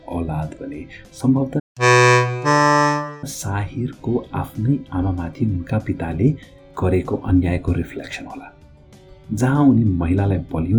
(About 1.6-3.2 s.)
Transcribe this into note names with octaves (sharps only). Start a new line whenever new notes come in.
B2
D3